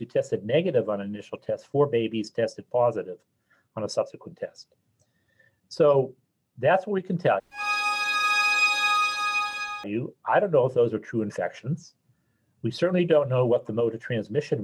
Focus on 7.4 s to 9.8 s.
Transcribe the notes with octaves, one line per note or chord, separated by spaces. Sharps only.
G#5 D#6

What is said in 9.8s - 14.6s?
you. I don't know if those are true infections. We certainly don't know what the mode of transmission